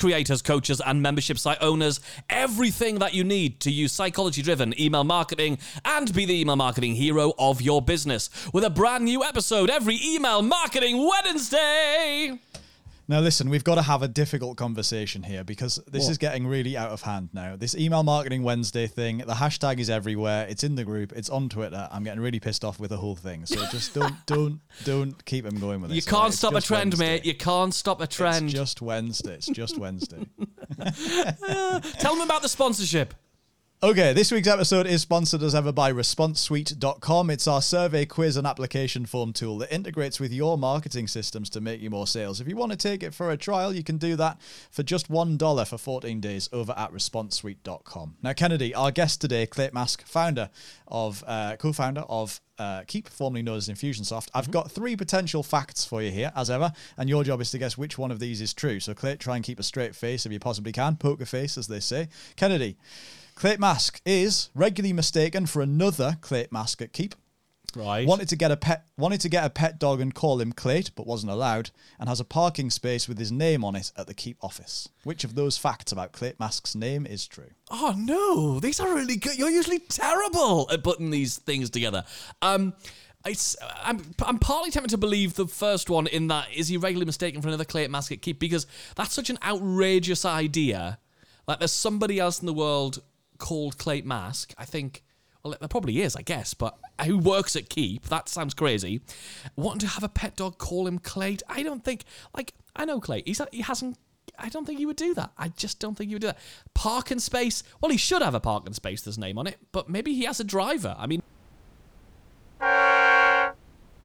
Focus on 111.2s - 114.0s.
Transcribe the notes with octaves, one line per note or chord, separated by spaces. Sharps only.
C#4 A#4 C5 C#5 F#5 G5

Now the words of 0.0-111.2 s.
creators, coaches, and membership site owners everything that you need to use psychology driven email marketing and be the email marketing hero of your business with a brand new episode every email marketing Wednesday. Now, listen, we've got to have a difficult conversation here because this what? is getting really out of hand now. This email marketing Wednesday thing, the hashtag is everywhere. It's in the group. It's on Twitter. I'm getting really pissed off with the whole thing. So just don't, don't, don't keep them going with it. You can't right? stop a trend, Wednesday. mate. You can't stop a trend. It's just Wednesday. It's just Wednesday. Tell them about the sponsorship. Okay, this week's episode is sponsored as ever by ResponseSuite.com. It's our survey, quiz, and application form tool that integrates with your marketing systems to make you more sales. If you want to take it for a trial, you can do that for just $1 for 14 days over at ResponseSuite.com. Now, Kennedy, our guest today, Clate Mask, founder of, uh, co-founder of uh, Keap, formerly known as Infusionsoft. I've mm-hmm. got three potential facts for you here, as ever, and your job is to guess which one of these is true. So, Clay, try and keep a straight face if you possibly can. Poker face, as they say. Kennedy, Clate Mask is regularly mistaken for another Clate Mask at Keap. Right. Wanted to get a pet wanted to get a pet dog and call him Clate, but wasn't allowed, and has a parking space with his name on it at the Keap office. Which of those facts about Clate Mask's name is true? Oh no, these are really good. You're usually terrible at putting these things together. Um it's I'm I'm partly tempted to believe the first one in that is he regularly mistaken for another Clate Mask at Keap because that's such an outrageous idea. Like there's somebody else in the world called Clate Mask. I think, well, there probably is, I guess, but who works at Keap? That sounds crazy. Wanting to have a pet dog call him Clate? I don't think, like, I know Clay. He's, he hasn't I don't think he would do that. I just don't think he would do that. Parking space. Well, he should have a parking space. There's name on it, but maybe he has a driver. I mean,